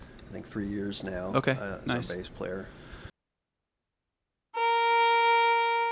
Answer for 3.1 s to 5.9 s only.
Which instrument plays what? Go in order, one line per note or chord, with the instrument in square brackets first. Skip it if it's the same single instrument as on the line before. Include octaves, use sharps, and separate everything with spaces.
[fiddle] A#4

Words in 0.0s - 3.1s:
I think three years now. Okay, uh, as nice. a bass player.